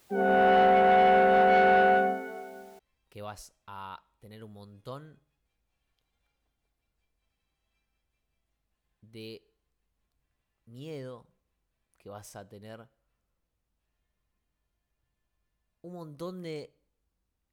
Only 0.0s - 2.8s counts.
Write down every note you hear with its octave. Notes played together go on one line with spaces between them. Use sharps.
G3 A3 C4 F#5